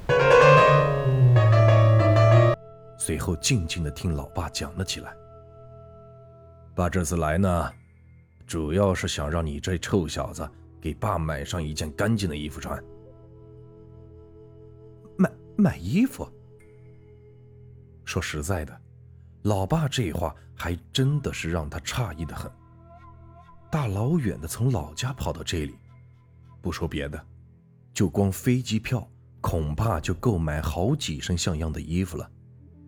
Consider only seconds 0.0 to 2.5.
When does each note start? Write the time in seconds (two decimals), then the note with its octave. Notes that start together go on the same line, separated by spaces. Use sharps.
0.09 C#3 B4 C#5
0.19 A#4 C5
0.30 B4 C#5
0.41 D3 C5 D5
0.57 C#3 C#5 D#5
0.68 D3
0.80 C#3
1.04 C3
1.21 B2
1.36 A2 C#5 D#5
1.52 D5 E5
1.68 C#5 D#5
1.99 G#2 D5 E5
2.15 A2 D5 E5
2.31 A#2 C#5 D#5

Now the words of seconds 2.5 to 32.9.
随后静静的听老爸讲了起来。爸这次来呢。主要是想让你这臭小子给爸买上一件干净的衣服穿。买买衣服？说实在的，老爸这话还真的是让他诧异的很。大老远的从老家跑到这里，不说别的，就光飞机票恐怕就够买好几身像样的衣服了。